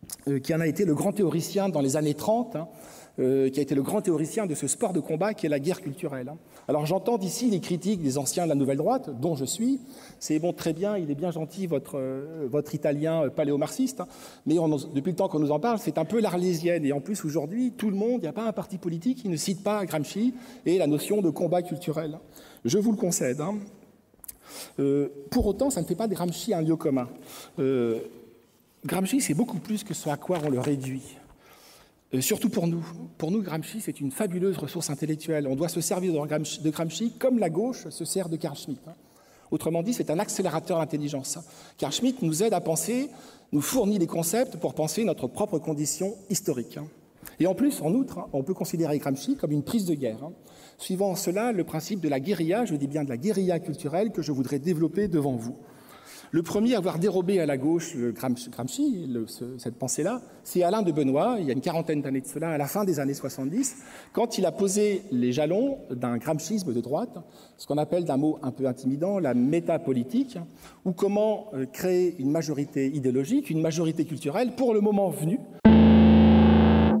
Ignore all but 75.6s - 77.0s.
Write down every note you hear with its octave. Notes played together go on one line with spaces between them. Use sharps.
E2 A3